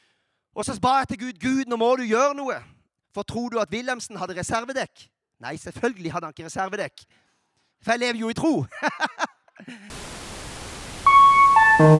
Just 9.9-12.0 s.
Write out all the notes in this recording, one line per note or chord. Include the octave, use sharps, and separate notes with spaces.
C#6
A5
D#3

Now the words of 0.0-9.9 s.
Og så ba jeg til Gud Gud, nå må du gjøre noe. For tror du at Wilhelmsen hadde reservedekk? Nei, selvfølgelig hadde han ikke reservedekk. For jeg lever jo i tro.